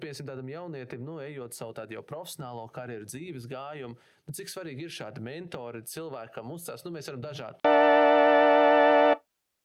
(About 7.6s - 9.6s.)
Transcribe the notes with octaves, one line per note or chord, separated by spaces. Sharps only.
D4 A#4 D5 E5 F#5 A5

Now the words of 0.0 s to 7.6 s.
piemēram, tādam jaunietim, nu, ejot savu tādu jau profesionālo karjeru, dzīves gājumu, nu, cik svarīgi ir šādi mentori cilvēkam uzstāst? Nu, mēs varam dažādu